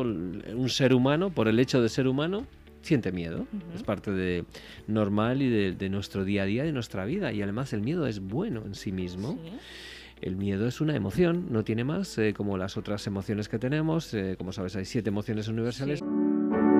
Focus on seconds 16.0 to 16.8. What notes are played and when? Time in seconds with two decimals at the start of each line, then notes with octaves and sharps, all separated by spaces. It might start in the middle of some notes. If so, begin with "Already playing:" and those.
Already playing: F#3 A3 D4 F#4 A4
16.51 F#3 A3 D4 F#4 A4